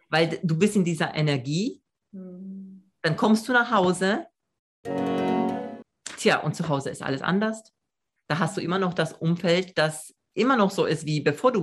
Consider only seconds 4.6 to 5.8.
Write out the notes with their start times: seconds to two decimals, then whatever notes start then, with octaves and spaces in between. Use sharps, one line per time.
4.85 F#1 F#2 C#3 F#3 A#3
4.98 B3
5.06 A#3
5.18 A3
5.28 A#3
5.49 B3